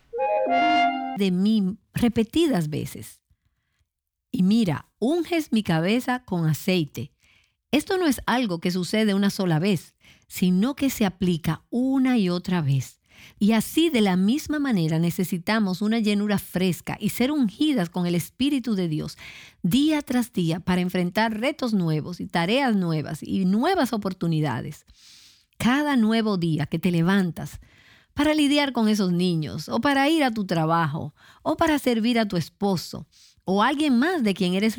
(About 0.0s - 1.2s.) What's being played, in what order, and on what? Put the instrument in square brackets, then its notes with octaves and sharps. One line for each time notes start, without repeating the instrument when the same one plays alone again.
[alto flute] A#4
[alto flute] C5 [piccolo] G#5
[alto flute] D#5
C5
[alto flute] C4 [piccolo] F5
[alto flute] D#4
C4